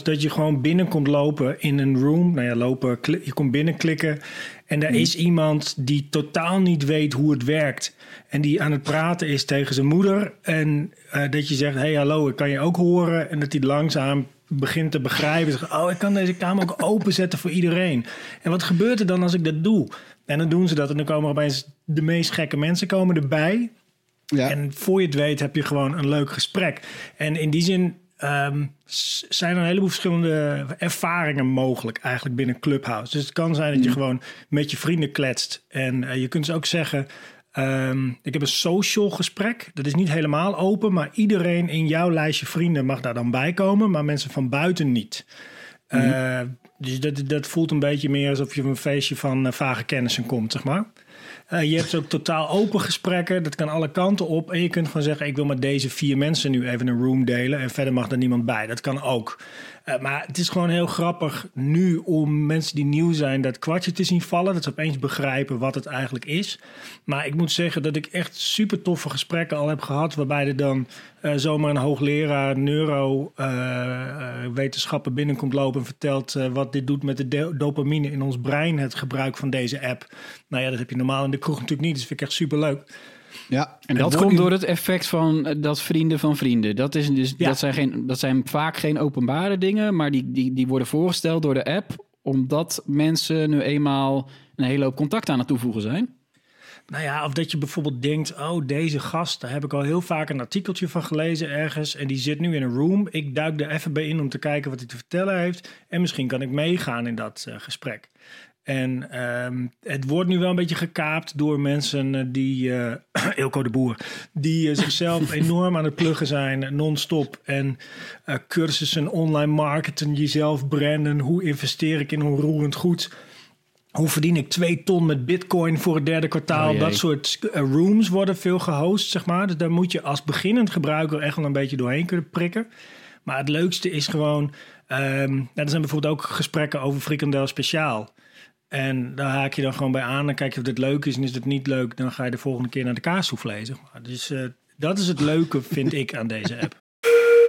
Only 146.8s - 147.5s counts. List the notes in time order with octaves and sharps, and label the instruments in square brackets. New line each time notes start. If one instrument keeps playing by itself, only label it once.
[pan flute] A#4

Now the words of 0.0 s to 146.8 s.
dat je gewoon binnen komt lopen in een room. Nou ja, lopen, je komt binnenklikken... en daar is iemand die totaal niet weet hoe het werkt... en die aan het praten is tegen zijn moeder... en eh, dat je zegt, hey, hallo, ik kan je ook horen... en dat hij langzaam begint te begrijpen. Zegt, oh, ik kan deze kamer ook openzetten voor iedereen. En wat gebeurt er dan als ik dat doe? En dan doen ze dat en dan komen er opeens de meest gekke mensen komen erbij... Ja. En voor je het weet heb je gewoon een leuk gesprek. En in die zin ehm, zijn er een heleboel verschillende ervaringen mogelijk eigenlijk binnen Clubhouse. Dus het kan zijn dat je gewoon met je vrienden kletst. En eh, je kunt dus ook zeggen, ehm, ik heb een social gesprek. Dat is niet helemaal open, maar iedereen in jouw lijstje vrienden mag daar dan bij komen, maar mensen van buiten niet. Eh, dus dat, dat voelt een beetje meer alsof je op een feestje van eh, vage kennissen komt, zeg maar. Eh, je hebt ook totaal open gesprekken. Dat kan alle kanten op. En je kunt gewoon zeggen: Ik wil met deze vier mensen nu even een room delen. En verder mag er niemand bij. Dat kan ook. Eh, maar het is gewoon heel grappig nu om mensen die nieuw zijn dat kwartje te zien vallen. Dat ze opeens begrijpen wat het eigenlijk is. Maar ik moet zeggen dat ik echt super toffe gesprekken al heb gehad. Waarbij er dan eh, zomaar een hoogleraar neurowetenschappen binnenkomt lopen. En vertelt eh, wat dit doet met de do- dopamine in ons brein. Het gebruik van deze app. Nou ja, dat heb je normaal in de kroeg natuurlijk niet. Dus vind ik echt super leuk. Ja. En dat komt door het effect van eh, dat vrienden van vrienden. Dat, is dus, Ja. dat, zijn geen, dat zijn vaak geen openbare dingen, maar die, die, die worden voorgesteld door de app, omdat mensen nu eenmaal een hele hoop contact aan het toevoegen zijn. Nou ja, of dat je bijvoorbeeld denkt: oh, deze gast, daar heb ik al heel vaak een artikeltje van gelezen ergens. En die zit nu in een room. Ik duik er even bij in om te kijken wat hij te vertellen heeft. En misschien kan ik meegaan in dat eh, gesprek. En ehm, het wordt nu wel een beetje gekaapt door mensen eh, die, Ilko de Boer, die eh, zichzelf enorm aan het pluggen zijn, non-stop. En cursussen, online marketing, jezelf branden. Hoe investeer ik in onroerend goed? Hoe verdien ik twee ton met bitcoin voor het derde kwartaal? Oh dat soort rooms worden veel gehost, zeg maar. Dus daar moet je als beginnend gebruiker echt wel een beetje doorheen kunnen prikken. Maar het leukste is gewoon... ehm, nou, er zijn bijvoorbeeld ook gesprekken over frikandel speciaal. En daar haak je dan gewoon bij aan. Dan kijk je of dit leuk is. En is het niet leuk, dan ga je de volgende keer naar de kaassoufflé, zeg maar. Dus eh, dat is het leuke, vind ik, aan deze app.